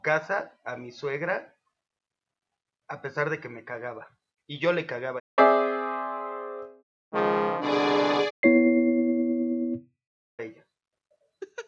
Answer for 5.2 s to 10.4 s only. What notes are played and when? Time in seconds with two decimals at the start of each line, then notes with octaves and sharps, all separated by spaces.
5.38 C4 G#4 C5 D5 E5
7.13 C#2 D#3 F3 G#3
7.60 C2 B2 D3 D4 G#4 D5
8.43 B3 E4 C#5 C7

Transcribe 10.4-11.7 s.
a ella.